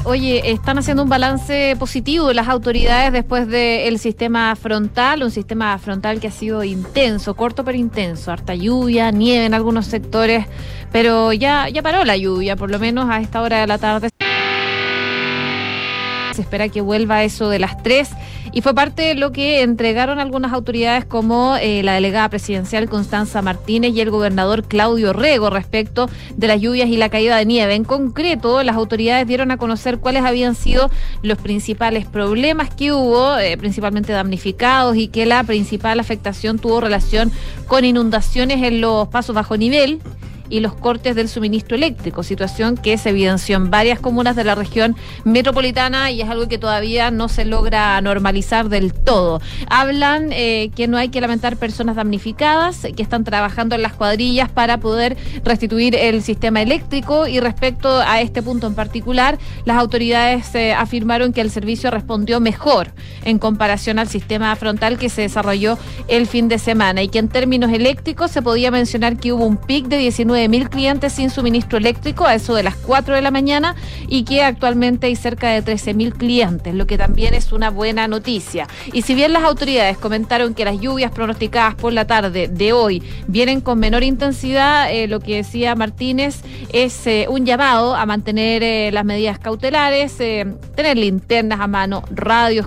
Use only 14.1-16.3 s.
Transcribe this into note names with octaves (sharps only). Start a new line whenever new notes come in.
B3 G4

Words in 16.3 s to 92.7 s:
se espera que vuelva eso de las tres. Y fue parte de lo que entregaron algunas autoridades como eh, la delegada presidencial Constanza Martínez y el gobernador Claudio Rego respecto de las lluvias y la caída de nieve. En concreto, las autoridades dieron a conocer cuáles habían sido los principales problemas que hubo, eh, principalmente damnificados, y que la principal afectación tuvo relación con inundaciones en los pasos bajo nivel y los cortes del suministro eléctrico, situación que se evidenció en varias comunas de la región metropolitana y es algo que todavía no se logra normalizar del todo. Hablan eh, que no hay que lamentar personas damnificadas, que están trabajando en las cuadrillas para poder restituir el sistema eléctrico y respecto a este punto en particular, las autoridades eh, afirmaron que el servicio respondió mejor en comparación al sistema frontal que se desarrolló el fin de semana y que en términos eléctricos se podía mencionar que hubo un pic de 19 mil clientes sin suministro eléctrico a eso de las 4 de la mañana y que actualmente hay cerca de 13 mil clientes, lo que también es una buena noticia. Y si bien las autoridades comentaron que las lluvias pronosticadas por la tarde de hoy vienen con menor intensidad, eh, lo que decía Martínez es eh, un llamado a mantener eh, las medidas cautelares, tener linternas a mano, radios